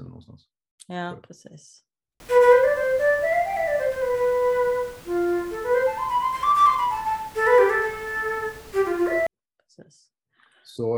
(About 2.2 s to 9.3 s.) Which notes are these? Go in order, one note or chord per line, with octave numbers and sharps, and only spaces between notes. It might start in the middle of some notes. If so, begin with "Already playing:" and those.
B4
B4
C5
D5
C5
D5
E5
F5
G5
E5
D5
C5
C5
B4
B4
F4
A4
B4
C5
A5
C6
B5
C6
C6
D6
D6
C6
B5
A5
A5
A4
B4
G4
A4
A4
G4
F4
F4
E5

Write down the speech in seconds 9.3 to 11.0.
precis. Så